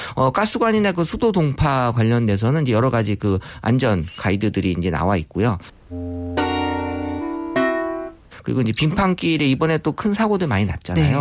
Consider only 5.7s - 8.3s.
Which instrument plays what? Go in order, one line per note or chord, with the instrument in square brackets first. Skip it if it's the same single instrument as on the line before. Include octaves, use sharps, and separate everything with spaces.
[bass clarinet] F2
[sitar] D4 A#4 [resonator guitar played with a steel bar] F#4
[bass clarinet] E4
[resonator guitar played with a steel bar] C4 F#4 E5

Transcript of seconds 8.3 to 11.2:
그리고 이제 빙판길에 이번에 또 큰 사고들 많이 났잖아요.